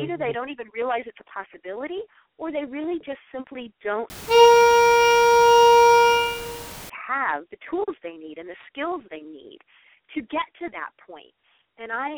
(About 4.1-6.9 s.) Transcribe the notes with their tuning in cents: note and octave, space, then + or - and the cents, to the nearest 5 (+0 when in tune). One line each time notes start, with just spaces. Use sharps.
A#4 +20